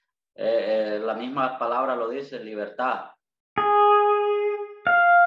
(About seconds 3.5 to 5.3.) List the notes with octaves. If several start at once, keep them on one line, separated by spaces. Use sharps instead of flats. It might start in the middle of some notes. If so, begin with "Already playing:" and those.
G#4
F5